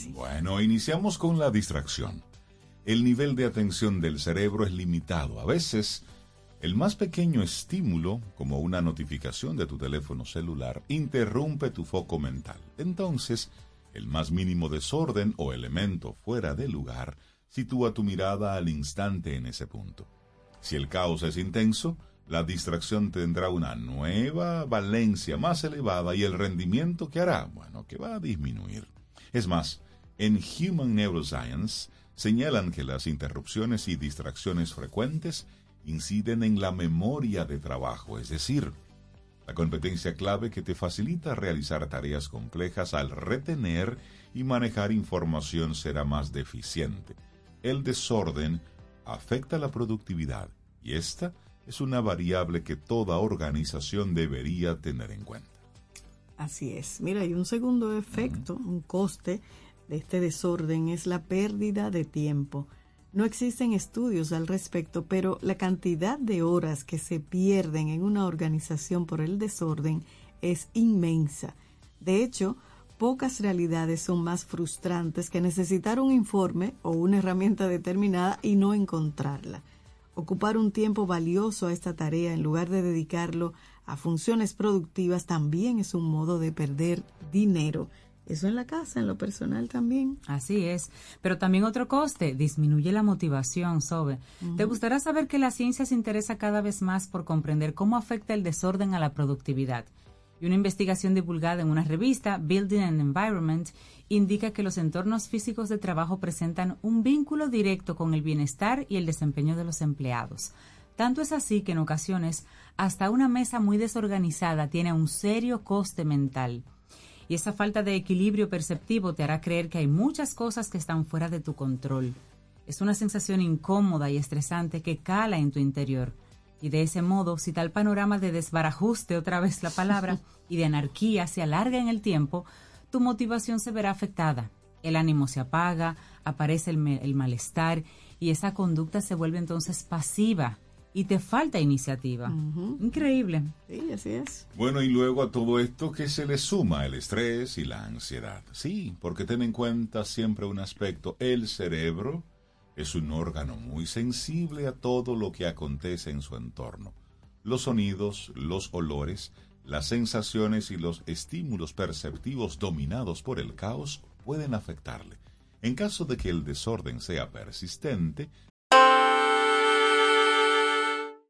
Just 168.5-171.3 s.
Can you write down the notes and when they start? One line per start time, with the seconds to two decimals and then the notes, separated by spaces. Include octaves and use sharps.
168.72 C4 D4 G4 A4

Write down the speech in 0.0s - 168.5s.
Bueno, iniciamos con la distracción. El nivel de atención del cerebro es limitado. A veces, el más pequeño estímulo, como una notificación de tu teléfono celular, interrumpe tu foco mental. Entonces, el más mínimo desorden o elemento fuera de lugar sitúa tu mirada al instante en ese punto. Si el caos es intenso, la distracción tendrá una nueva valencia más elevada y el rendimiento que hará, bueno, que va a disminuir. Es más, en Human Neuroscience señalan que las interrupciones y distracciones frecuentes inciden en la memoria de trabajo, es decir, la competencia clave que te facilita realizar tareas complejas al retener y manejar información será más deficiente. El desorden afecta la productividad y esta es una variable que toda organización debería tener en cuenta. Así es. Mira, y un segundo efecto, un coste de este desorden es la pérdida de tiempo. No existen estudios al respecto, pero la cantidad de horas que se pierden en una organización por el desorden es inmensa. De hecho, pocas realidades son más frustrantes que necesitar un informe o una herramienta determinada y no encontrarla. Ocupar un tiempo valioso a esta tarea en lugar de dedicarlo a funciones productivas también es un modo de perder dinero. Eso en la casa, en lo personal también. Así es. Pero también otro coste, disminuye la motivación, Sobe. Te gustará saber que la ciencia se interesa cada vez más por comprender cómo afecta el desorden a la productividad. Y una investigación divulgada en una revista, Building and Environment, indica que los entornos físicos de trabajo presentan un vínculo directo con el bienestar y el desempeño de los empleados. Tanto es así que en ocasiones hasta una mesa muy desorganizada tiene un serio coste mental. Y esa falta de equilibrio perceptivo te hará creer que hay muchas cosas que están fuera de tu control. Es una sensación incómoda y estresante que cala en tu interior. Y de ese modo, si tal panorama de desbarajuste, otra vez la palabra, y de anarquía se alarga en el tiempo, tu motivación se verá afectada. El ánimo se apaga, aparece el, el malestar y esa conducta se vuelve entonces pasiva y te falta iniciativa. Increíble. Sí, así es. Bueno, y luego a todo esto que se le suma el estrés y la ansiedad. Sí, porque ten en cuenta siempre un aspecto, el cerebro es un órgano muy sensible a todo lo que acontece en su entorno. Los sonidos, los olores, las sensaciones y los estímulos perceptivos dominados por el caos pueden afectarle. En caso de que el desorden sea persistente,